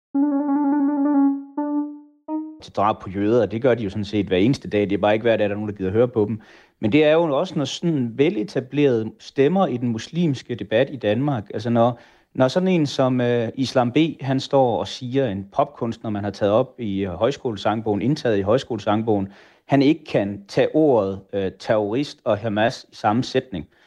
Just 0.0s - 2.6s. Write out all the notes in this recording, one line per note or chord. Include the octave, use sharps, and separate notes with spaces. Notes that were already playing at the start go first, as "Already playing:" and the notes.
C#4
D4
C#4
D4
C#4
D4
C#4
D4
C#4
D4
C#4
D4
C#4
D4
D#4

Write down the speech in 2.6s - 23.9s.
til drab på jøder. Det gør de jo sådan set hver eneste dag. Det er bare ikke hver dag, der er nogen, der gider høre på dem. Men det er jo også, når sådan veletablerede stemmer i den muslimske debat i Danmark, altså når, når sådan en som øh, Islam B, han står og siger, en popkunstner, man har taget op i øh, højskolesangbogen, indtaget i højskolesangbogen, han ikke kan tage ordet øh, terrorist og Hamas i samme sætning.